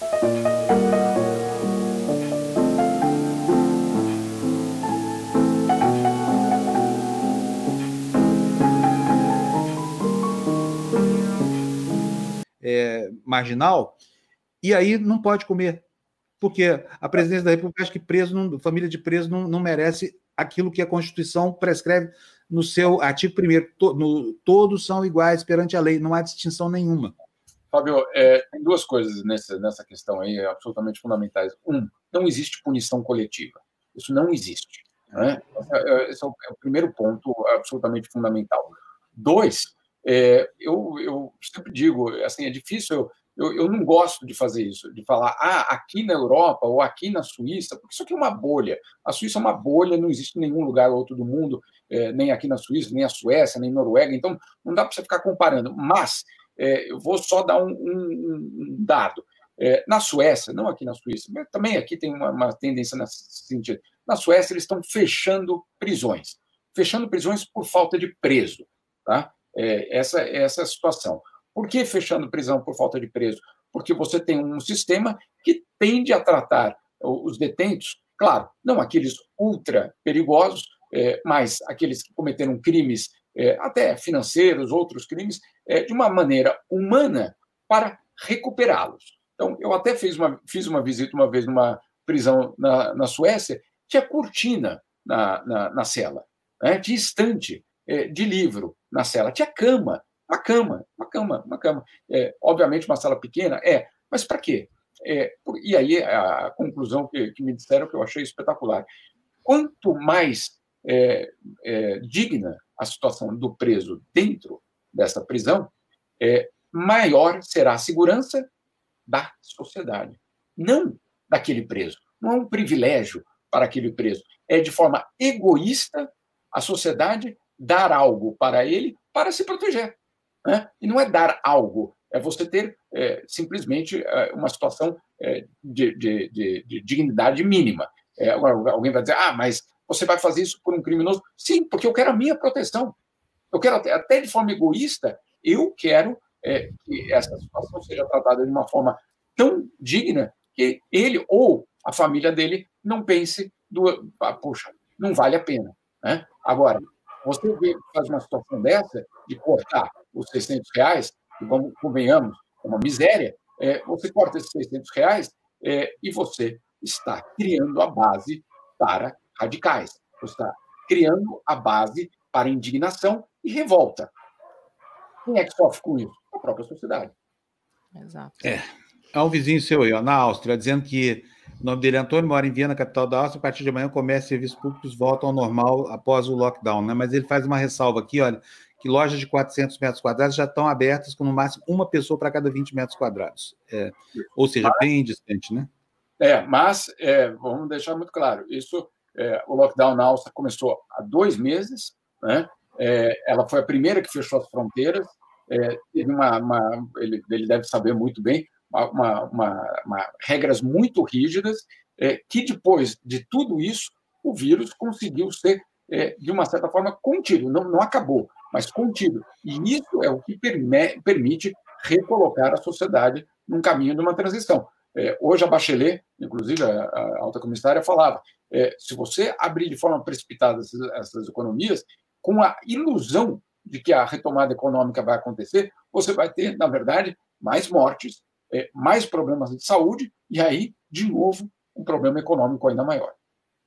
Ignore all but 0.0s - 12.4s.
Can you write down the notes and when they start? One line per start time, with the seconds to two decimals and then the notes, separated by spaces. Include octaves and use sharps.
0.01 E5
0.13 D#5
0.22 A#2 D5
0.45 D#5
0.69 G3 A#3 F#5
0.92 D#5
1.16 A#2 C#5
1.62 G3 A#3
2.08 D3 D5
2.32 D5
2.56 F3 A3 C4 D#5
2.78 F5
3.02 D3 G5
3.48 F3 A3 C4
3.95 A2
4.42 E3 A3 C4
4.83 A5
4.88 A2 G#5
5.34 E3 A3 C4
5.69 F#5
5.81 B2 G5
6.05 F#5
6.28 G#3 C4 F#5
6.51 F#5
6.67 F#5
6.74 B2 G5
7.21 G#3 C4
7.67 C#3
8.14 E3 G#3 C4
8.60 C#3 G#5
8.83 G5
9.06 E3 G#3 C4 G#5
9.30 A5
9.53 D#3 A#5
9.77 B5
10.00 G3 C6
10.04 A#3
10.23 C#6
10.46 D#3
10.93 G3 A#3
11.40 C#3
11.87 E3 G#3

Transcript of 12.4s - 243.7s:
é, marginal? e aí não pode comer. Porque a presidência da República acha que preso, não, família de preso não, não merece aquilo que a Constituição prescreve no seu artigo 1 to, todos são iguais perante a lei, não há distinção nenhuma. Fábio, é, tem duas coisas nessa, nessa questão aí absolutamente fundamentais. Um, não existe punição coletiva. Isso não existe. Né? Esse é é o primeiro ponto absolutamente fundamental. Dois, é, eu, eu sempre digo, assim, é difícil eu, eu não gosto de fazer isso, de falar, ah, aqui na Europa ou aqui na Suíça, porque isso aqui é uma bolha. A Suíça é uma bolha, não existe nenhum lugar outro do mundo, é, nem aqui na Suíça, nem a Suécia, nem Noruega, então não dá para você ficar comparando. Mas é, eu vou só dar um, um, um dado. É, na Suécia, não aqui na Suíça, mas também aqui tem uma, uma tendência nesse sentido. Na Suécia, eles estão fechando prisões. Fechando prisões por falta de preso. Tá? É, essa, essa é a situação. Por que fechando prisão por falta de preso? Porque você tem um sistema que tende a tratar os detentos, claro, não aqueles ultra perigosos, é, mas aqueles que cometeram crimes, é, até financeiros, outros crimes, é, de uma maneira humana para recuperá-los. Então, eu até fiz uma, fiz uma visita uma vez numa prisão na, na Suécia, tinha cortina na, na, na cela, né? tinha estante é, de livro na cela, tinha cama, uma cama, uma cama, uma cama. É, obviamente, uma sala pequena, é, mas para quê? É, e aí a conclusão que, que, me disseram que eu achei espetacular. Quanto mais é, é, digna a situação do preso dentro dessa prisão, é, maior será a segurança da sociedade, não daquele preso. Não é um privilégio para aquele preso. É de forma egoísta a sociedade dar algo para ele para se proteger. Né? E não é dar algo, é você ter é, simplesmente é, uma situação é, de, de, de, de, dignidade mínima. É, alguém vai dizer, ah, mas você vai fazer isso por um criminoso? Sim, porque eu quero a minha proteção. Eu quero, até, até de forma egoísta, eu quero é, que essa situação seja tratada de uma forma tão digna que ele ou a família dele não pense, do, ah, poxa, não vale a pena. Né? Agora, você faz uma situação dessa, de cortar os 600 reais, e vamos, convenhamos, uma miséria, é, você corta esses 600 reais é, e você está criando a base para radicais. Você está criando a base para indignação e revolta. Quem é que sofre com isso? A própria sociedade. Exato. É. Há um vizinho seu aí, ó, na Áustria, dizendo que o nome dele é Antônio, mora em Viena, capital da Áustria. A partir de amanhã, comércio e serviços públicos voltam ao normal após o lockdown, né? Mas ele faz uma ressalva aqui, olha, que lojas de 400 metros quadrados já estão abertas com no máximo uma pessoa para cada 20 metros quadrados. É, ou seja, mas, bem distante, né? É, mas é, vamos deixar muito claro, isso, é, o lockdown na Áustria começou há dois meses, né? É, ela foi a primeira que fechou as fronteiras, é, teve uma, uma ele, ele, deve saber muito bem, uma, uma, regras muito rígidas, é, que depois de tudo isso, o vírus conseguiu ser, de uma certa forma, contido, não, não acabou, mas contido. E isso é o que permite recolocar a sociedade num caminho de uma transição. É, hoje a Bachelet, inclusive a, a alta comissária, falava: é, se você abrir de forma precipitada essas, essas, economias, com a ilusão de que a retomada econômica vai acontecer, você vai ter, na verdade, mais mortes, é, mais problemas de saúde e aí, de novo, um problema econômico ainda maior.